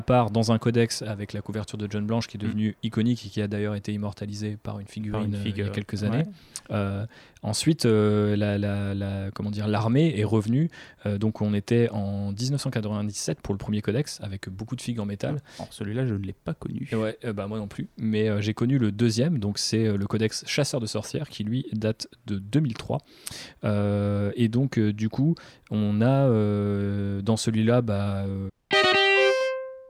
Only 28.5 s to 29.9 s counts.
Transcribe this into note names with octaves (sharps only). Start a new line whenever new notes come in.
G4 D#5
F#4
G4
C5